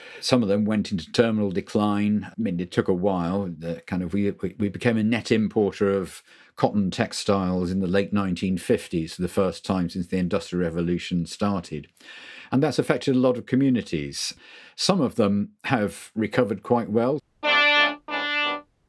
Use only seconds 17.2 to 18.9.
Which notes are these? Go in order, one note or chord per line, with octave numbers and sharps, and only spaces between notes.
C3 F3 A3 C4 D4
F2 D3 F3 A3 C#4
G#2 E3 A3 C#4 D4
F#2 D#3 G3 B3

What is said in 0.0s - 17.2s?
Some of them went into terminal decline. I mean, it took a while. The kind of we we became a net importer of cotton textiles in the late 1950s, for the first time since the Industrial Revolution started. And that's affected a lot of communities. Some of them have recovered quite well.